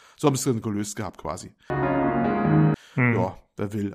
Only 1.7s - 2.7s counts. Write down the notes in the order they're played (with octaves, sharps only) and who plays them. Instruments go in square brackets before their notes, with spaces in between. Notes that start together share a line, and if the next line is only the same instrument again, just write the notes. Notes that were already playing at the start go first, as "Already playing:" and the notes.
Already playing: [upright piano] C#2 C#3 [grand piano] D#4 F4 F#4 G#4
[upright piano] F#3 [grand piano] C#4 F4
[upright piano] A#3 [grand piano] C#4
[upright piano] G#3
D#2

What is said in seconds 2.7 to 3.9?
Hm. Ja, wer will.